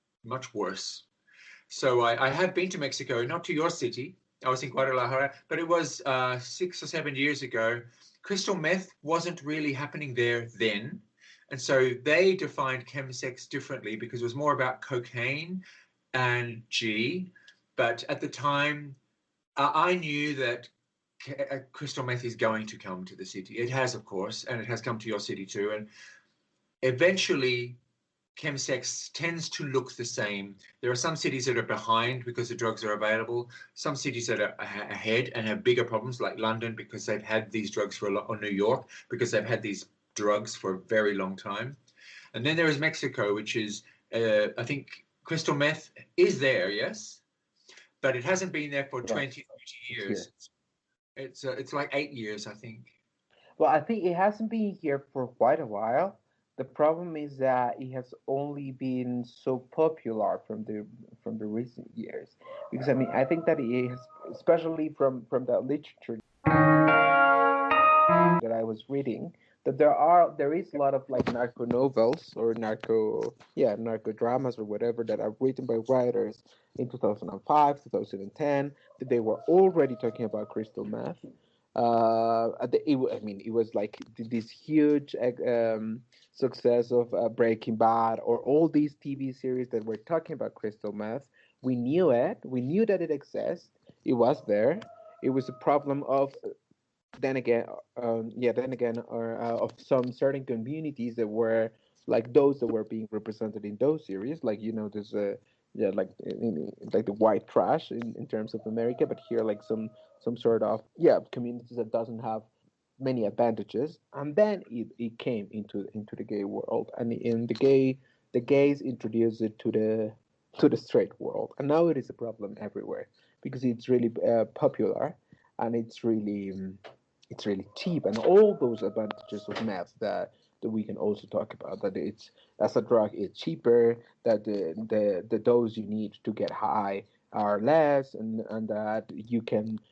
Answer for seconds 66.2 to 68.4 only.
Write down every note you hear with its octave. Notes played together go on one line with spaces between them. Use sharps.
D#3 C#4 D#4
A#4 F5
D#5 A#5
F3 E4